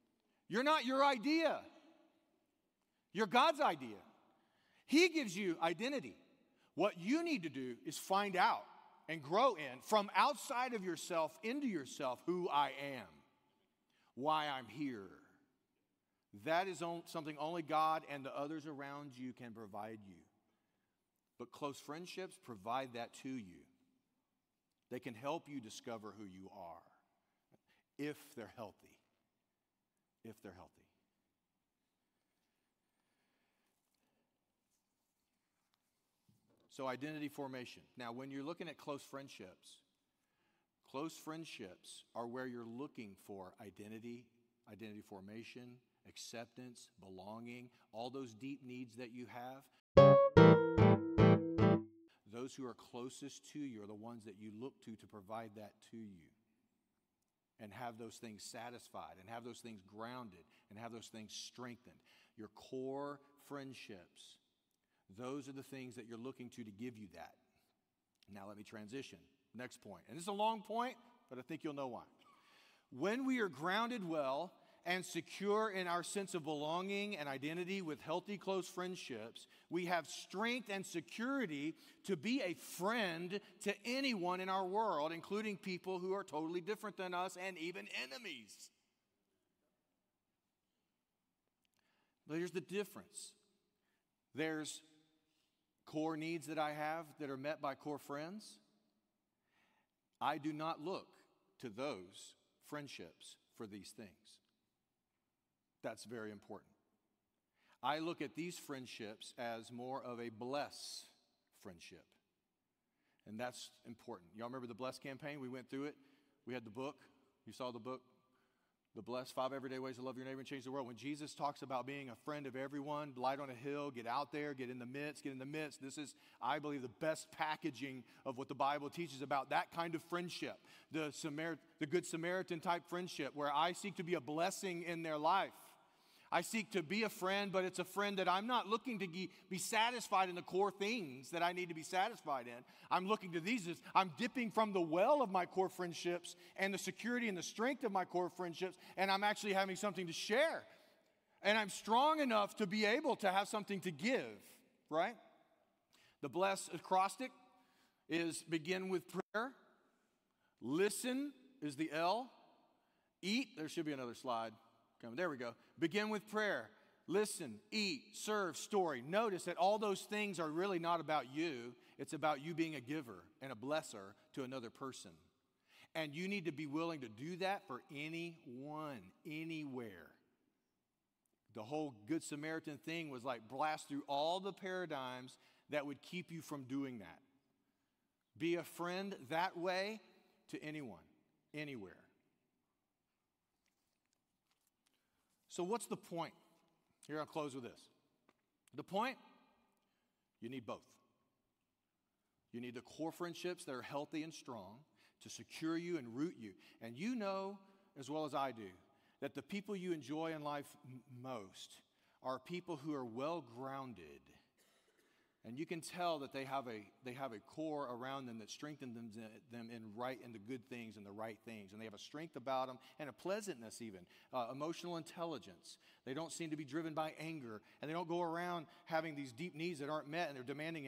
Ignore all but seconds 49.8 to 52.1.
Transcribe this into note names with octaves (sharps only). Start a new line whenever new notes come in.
C#3 G3 C#5
A2 E3 G3 A#4
A2 E3 G3
A2 E3 G3
A2 E3 G3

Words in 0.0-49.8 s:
You're not your idea. You're God's idea. He gives you identity. What you need to do is find out and grow in from outside of yourself into yourself who I am, why I'm here that is something only God and the others around you can provide you. But close friendships provide that to you. They can help you discover who you are if they're healthy. If they're healthy. So, identity formation. Now, when you're looking at close friendships, close friendships are where you're looking for identity, identity formation, acceptance, belonging, all those deep needs that you have,